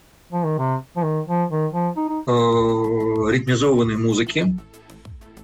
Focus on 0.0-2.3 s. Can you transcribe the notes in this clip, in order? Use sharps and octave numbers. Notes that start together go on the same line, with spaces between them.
F3
D#3
C3
F3
D#3
F3
D#3
F3
D#4
D#4